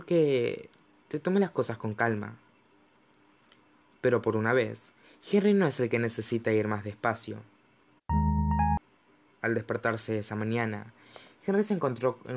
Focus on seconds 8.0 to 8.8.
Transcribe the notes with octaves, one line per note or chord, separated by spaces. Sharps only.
D#2 D#3 G#3 A#5
A#5
G#5